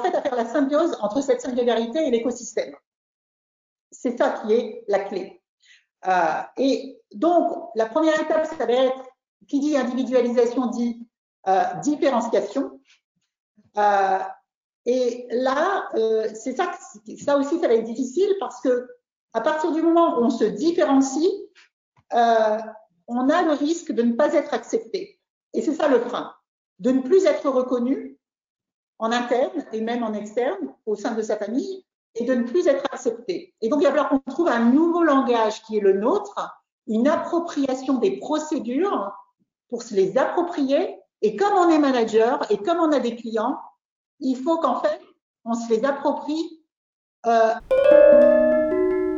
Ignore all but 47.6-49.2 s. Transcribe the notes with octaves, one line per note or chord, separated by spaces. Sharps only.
C5
C#5
D5
D#4 D#5
B3
D#5
D#4
D#4
F#4
D#4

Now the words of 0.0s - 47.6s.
fait à faire la symbiose entre cette singularité et l'écosystème. C'est ça qui est la clé. Euh, et donc, la première étape, ça va être, qui dit individualisation dit euh, différenciation. Euh, et là, c'est ça, ça aussi, ça va être difficile parce que à partir du moment où on se différencie, on a le risque de ne pas être accepté. Et c'est ça le frein, de ne plus être reconnu en interne et même en externe au sein de sa famille et de ne plus être accepté. Et donc, il va falloir qu'on trouve un nouveau langage qui est le nôtre, une appropriation des procédures pour se les approprier. Et comme on est manager et comme on a des clients, il faut qu'en fait, on se les approprie euh,